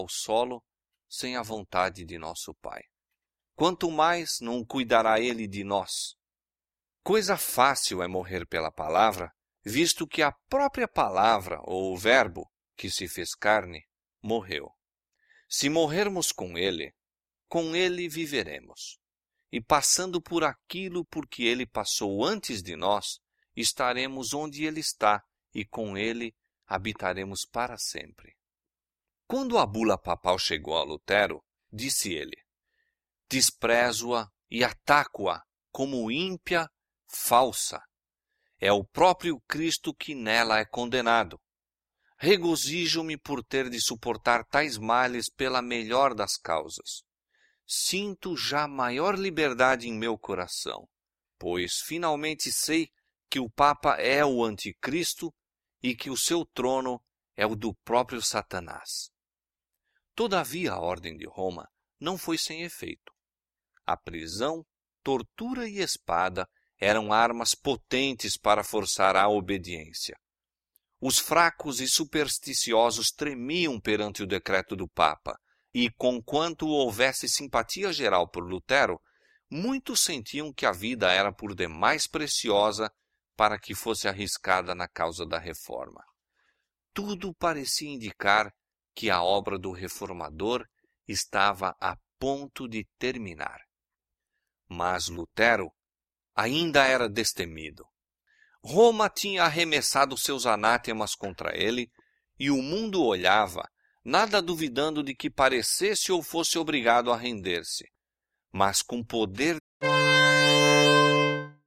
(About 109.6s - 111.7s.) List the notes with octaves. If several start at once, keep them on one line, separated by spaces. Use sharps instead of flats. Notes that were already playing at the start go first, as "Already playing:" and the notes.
D3 C5